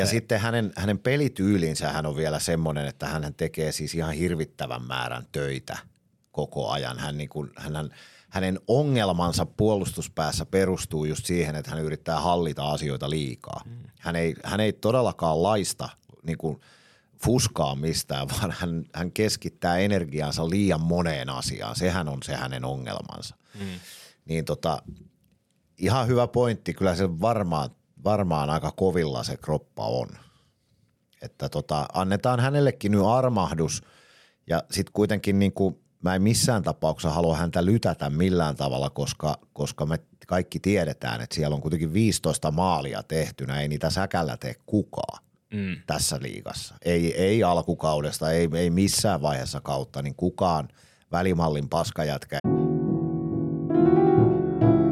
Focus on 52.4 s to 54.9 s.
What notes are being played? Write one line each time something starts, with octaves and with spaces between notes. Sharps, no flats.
D#2 C#3 E3 F#4
D#2 C#3 E3
D#2 C#3 E3
E4
D#2 C#3 E3 F4
F#4
G4
F#4
C#2 C#3 E3
C#2 C#3 E3 E4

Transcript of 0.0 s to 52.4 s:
ja sitten hänen, hänen pelityylinsä hän on vielä semmoinen, että hän tekee siis ihan hirvittävän määrän töitä koko ajan. Hän niin kuin, hän, hänen ongelmansa puolustuspäässä perustuu just siihen, että hän yrittää hallita asioita liikaa. Mm. Hän, ei, hän ei todellakaan laista niin kuin fuskaa mistään, vaan hän, hän keskittää energiaansa liian moneen asiaan. Sehän on se hänen ongelmansa. Mm. Niin tota, ihan hyvä pointti. Kyllä se varmaan, varmaan aika kovilla se kroppa on. Että tota, annetaan hänellekin nyt armahdus ja sitten kuitenkin niin kuin, mä en missään tapauksessa halua häntä lytätä millään tavalla, koska, koska me kaikki tiedetään, että siellä on kuitenkin 15 maalia tehtynä, ei niitä säkällä tee kukaan mm. tässä liigassa. Ei, ei alkukaudesta, ei, ei missään vaiheessa kautta, niin kukaan välimallin paskajätkä